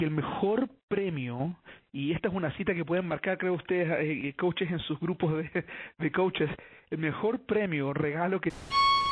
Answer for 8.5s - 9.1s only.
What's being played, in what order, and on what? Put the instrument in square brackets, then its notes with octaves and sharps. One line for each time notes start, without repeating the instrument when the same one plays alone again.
[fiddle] C#6